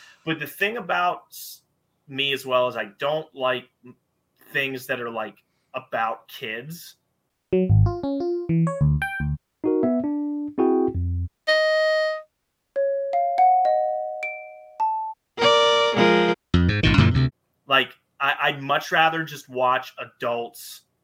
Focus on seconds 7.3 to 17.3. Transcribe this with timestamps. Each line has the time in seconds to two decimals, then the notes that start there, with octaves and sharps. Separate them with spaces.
7.53 F#3
7.70 G#1
7.86 F4
8.03 C#4
8.20 F4
8.49 E3
8.67 C#5
8.81 D2
9.02 G5
9.20 D2
9.64 D#4 F#4 A#4
9.83 B3 E5
10.04 D4
10.58 C4 E4 F#4 G#4 G5
10.95 F2
11.48 D#5
12.76 C#5
13.13 F5
13.38 F#5
13.65 D#5
14.23 D7
14.80 A5
15.38 A#4 D5
15.95 F3 G#3 A#4
16.54 F2
16.68 G#2
16.83 G#1 A#2 D#3
16.98 F#2 A#2 D3 E3
17.14 D2 C3